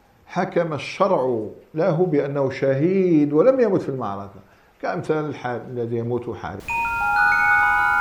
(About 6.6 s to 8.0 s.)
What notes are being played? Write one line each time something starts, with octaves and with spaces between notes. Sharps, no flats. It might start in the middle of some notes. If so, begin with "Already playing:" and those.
A#5 D#7
F6
G#5
D#6 F#6
G#5 C#7
D#6 F#6
B5
F6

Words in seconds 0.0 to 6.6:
حكم الشرع. له بأنه شهيد ولم يمت في المعركة. كأمثال الذي يموت